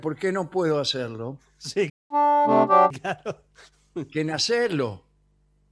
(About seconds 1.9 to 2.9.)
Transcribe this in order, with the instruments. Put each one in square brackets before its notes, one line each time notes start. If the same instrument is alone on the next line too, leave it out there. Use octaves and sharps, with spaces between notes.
[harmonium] D4
C3 A3 D4
F#3 D4 G4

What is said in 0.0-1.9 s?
por qué no puedo hacerlo Sí,